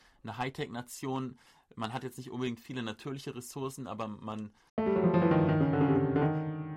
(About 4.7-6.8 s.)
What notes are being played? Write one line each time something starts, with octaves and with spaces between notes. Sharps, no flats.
A3
G3
F#3
F3
F3
E3
D#3
D#3
C#3
D3
C#3
C3
C#3
D3
D#3